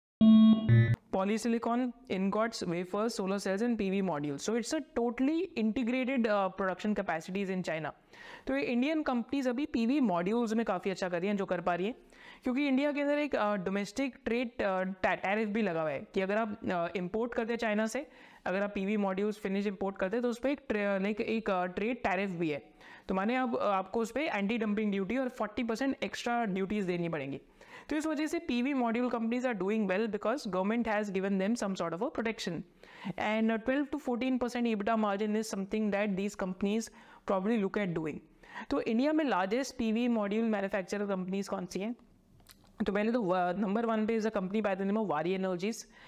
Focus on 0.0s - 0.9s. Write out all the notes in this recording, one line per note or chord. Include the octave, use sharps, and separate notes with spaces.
A3
A#2